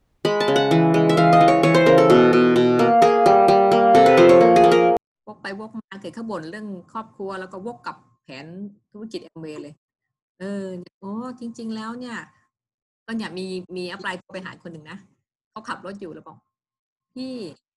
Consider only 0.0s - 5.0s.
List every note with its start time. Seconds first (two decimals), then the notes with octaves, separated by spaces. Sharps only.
0.25 G#3 B5
0.40 A5
0.48 C#3
0.56 F#5
0.71 E3
0.94 G#3
1.09 E5
1.17 E3 F5
1.33 D#5
1.41 E3
1.48 C#5
1.63 E3 C#5
1.74 C5
1.86 C#3 A#4
1.98 A4
2.10 B2
2.33 B2
2.56 B2
2.79 A#3
3.02 A#3 G#4
3.26 G3
3.48 G3
3.71 A#3
3.95 C3 A4
4.06 B4
4.17 F3 C5
4.29 C#5
4.41 A#3
4.56 G#4
4.64 A#3
4.71 A#4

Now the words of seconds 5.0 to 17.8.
วกไปวกมาเกิดข้าบนเรื่องครอบครัวแล้วก็วกกับแผนธุรกิจแอมเวย์เลยเออโอ้จริง ๆ แล้วเนี่ยก็เนี่ยมีมีอัปไลน์โทรไปหาคนหนึ่งนะเขาขับรถอยู่แล้วบอกพี่